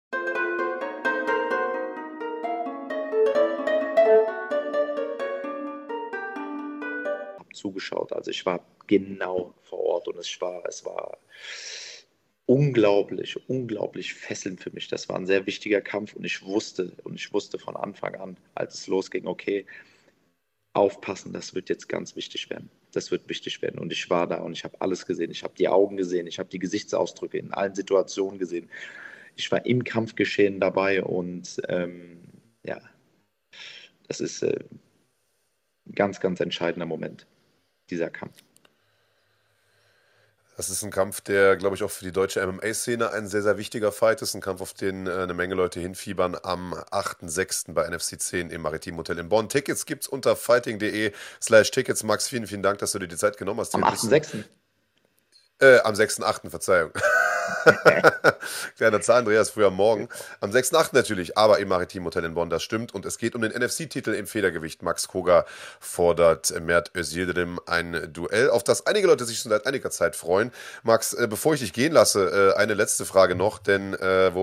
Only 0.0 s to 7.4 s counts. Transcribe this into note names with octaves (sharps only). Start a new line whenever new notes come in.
F4 C5
C5
F4 B4
F#4 C5
D#4 C#5
D#4 C5
A#4 C5
F#4 C5
D#4
D#4
A#4
E4 F5
C#4
C#4 D#5
A4
C#5
E4 D5
C#4
D#5
C#4
E5
A4
F#4
D4 D5
D4 D5
A#4 C#5
F#4 C#5
D4
D4
A#4
G4
D4
D4
B4
G4 D5